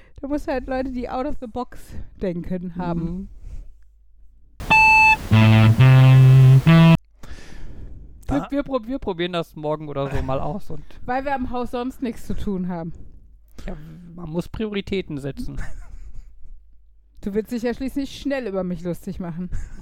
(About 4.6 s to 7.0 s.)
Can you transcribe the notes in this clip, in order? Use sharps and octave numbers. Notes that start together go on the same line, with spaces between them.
A5
A2
C3
E3